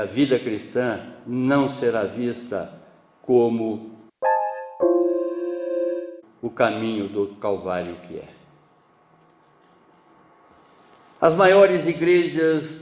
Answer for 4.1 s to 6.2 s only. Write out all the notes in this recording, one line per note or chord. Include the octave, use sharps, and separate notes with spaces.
C5 D#5 G#5 A5
E4 F4 C5 C#5